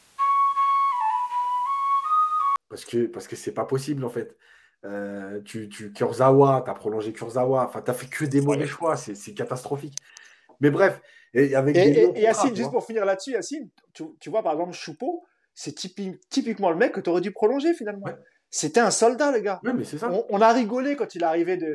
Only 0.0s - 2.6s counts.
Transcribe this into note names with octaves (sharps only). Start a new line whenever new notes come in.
C#6
C#6
B5
A5
B5
B5
C#6
D#6
C#6